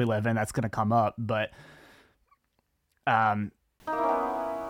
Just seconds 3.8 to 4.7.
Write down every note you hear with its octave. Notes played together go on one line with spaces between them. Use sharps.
D#4
A#3
E4
C#4
B3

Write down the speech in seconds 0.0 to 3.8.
live in. That's going to come up. But um,